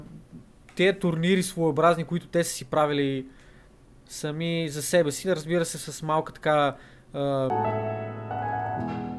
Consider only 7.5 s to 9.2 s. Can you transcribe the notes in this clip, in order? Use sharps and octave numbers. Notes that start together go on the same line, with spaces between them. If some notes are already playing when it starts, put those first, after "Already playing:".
Already playing: A2 G#3 D#4 F#4 A4 F#5 G#5
E5
F#5
G#5
F#5
F#5
E2 B2 G#3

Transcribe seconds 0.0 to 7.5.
Тези турнири своеобразни, които те са си правили сами за себе си, разбира се, с малка така,